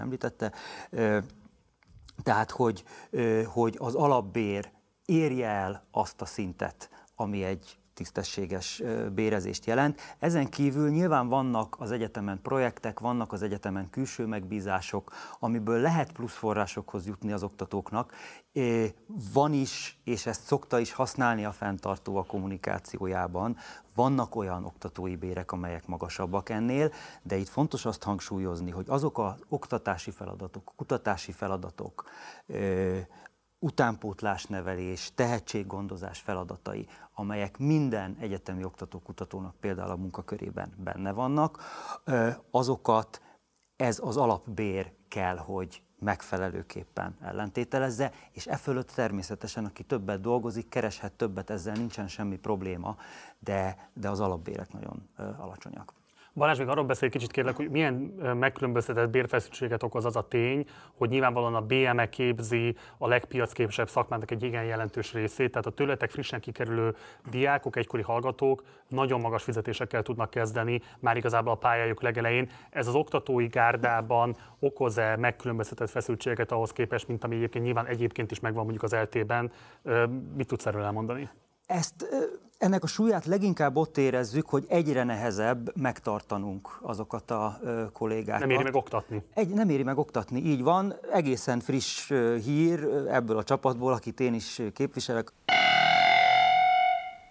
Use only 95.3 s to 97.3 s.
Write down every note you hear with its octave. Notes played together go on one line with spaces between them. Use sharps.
F5 F#5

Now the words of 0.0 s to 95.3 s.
említette, tehát hogy, hogy az alapbér érje el azt a szintet, ami egy tisztességes bérezést jelent. Ezen kívül nyilván vannak az egyetemen projektek, vannak az egyetemen külső megbízások, amiből lehet plusz forrásokhoz jutni az oktatóknak. Van is, és ezt szokta is használni a fenntartó a kommunikációjában, vannak olyan oktatói bérek, amelyek magasabbak ennél, de itt fontos azt hangsúlyozni, hogy azok az oktatási feladatok, kutatási feladatok, utánpótlásnevelés, tehetséggondozás feladatai, amelyek minden egyetemi oktató-kutatónak például a munkakörében benne vannak, azokat ez az alapbér kell, hogy megfelelőképpen ellentételezze, és e fölött természetesen, aki többet dolgozik, kereshet többet, ezzel nincsen semmi probléma, de, de az alapbérek nagyon alacsonyak. Balázs, még arról beszél kicsit kérlek, hogy milyen megkülönböztetett bérfeszültséget okoz az a tény, hogy nyilvánvalóan a BME képzi a legpiacképesebb szakmának egy igen jelentős részét, tehát a tőletek frissen kikerülő diákok, egykori hallgatók nagyon magas fizetésekkel tudnak kezdeni, már igazából a pályájuk legelején. Ez az oktatói gárdában okoz-e megkülönböztetett feszültségeket ahhoz képest, mint ami egyébként nyilván egyébként is megvan mondjuk az LT-ben? Mit tudsz erről elmondani? Ezt, ennek a súlyát leginkább ott érezzük, hogy egyre nehezebb megtartanunk azokat a kollégákat. Nem éri meg oktatni. Egy, nem éri meg oktatni, így van. Egészen friss hír ebből a csapatból, akit én is képviselek,